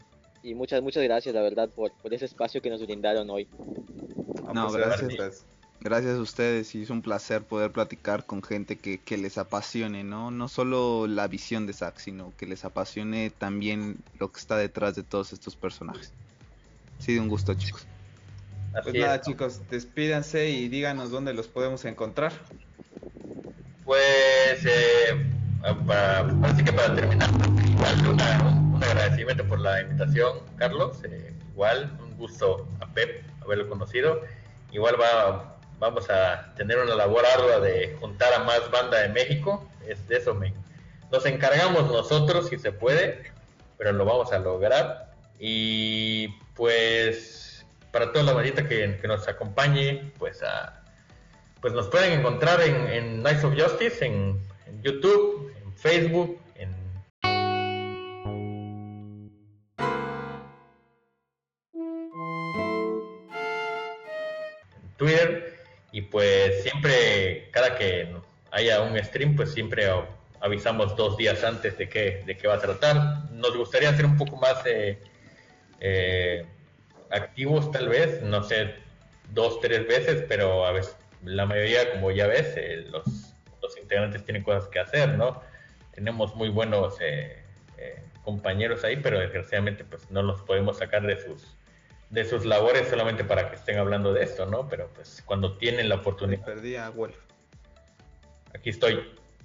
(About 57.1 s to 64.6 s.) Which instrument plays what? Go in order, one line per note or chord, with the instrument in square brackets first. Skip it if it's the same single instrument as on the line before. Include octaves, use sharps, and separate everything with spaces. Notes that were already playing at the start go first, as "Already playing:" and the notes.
[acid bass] G#2 [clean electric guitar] F#4
[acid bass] G#2
[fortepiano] C#2 A#3 A4 B4 B5 C6
[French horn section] E4
[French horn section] E3 [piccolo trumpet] C6
[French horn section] F#3 [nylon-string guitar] A3 E4
[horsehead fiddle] A4 F5
D#5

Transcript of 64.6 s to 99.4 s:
Twitter. Y pues siempre, cada que haya un stream, pues siempre avisamos dos días antes de qué, de qué va a tratar. Nos gustaría ser un poco más eh, eh, activos tal vez, no sé, dos, tres veces, pero a veces la mayoría, como ya ves, eh, los, los integrantes tienen cosas que hacer, ¿no? Tenemos muy buenos eh, eh, compañeros ahí, pero desgraciadamente pues no los podemos sacar de sus de sus labores solamente para que estén hablando de esto, ¿no? Pero pues cuando tienen la Me oportunidad, perdí a Wolf. aquí estoy.